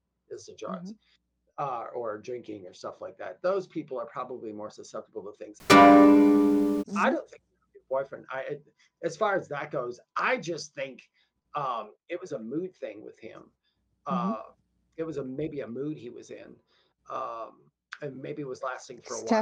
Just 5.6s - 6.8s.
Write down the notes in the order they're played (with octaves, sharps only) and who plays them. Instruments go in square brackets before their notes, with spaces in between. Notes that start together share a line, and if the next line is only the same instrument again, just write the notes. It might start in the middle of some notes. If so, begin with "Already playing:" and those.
[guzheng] G3 G#3 D4 B4 D5 F5